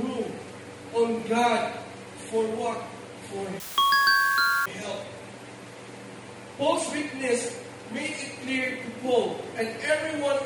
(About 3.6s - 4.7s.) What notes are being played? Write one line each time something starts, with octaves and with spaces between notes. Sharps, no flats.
C#6
G#6
G6
F6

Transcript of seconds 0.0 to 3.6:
whom? On God. For what? For